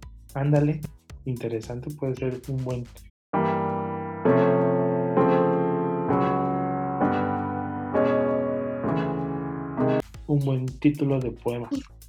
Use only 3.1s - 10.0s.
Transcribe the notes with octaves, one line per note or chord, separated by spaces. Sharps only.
G2 E3 G3 A#3
C3 F3 A3 C#4
C#3 F3 A3 C4
C#2 C#3 F#3
G2 D3 G3 B3
E2 B2 G#3 C#4
D2 C#3 E3
C3 D#3 G#3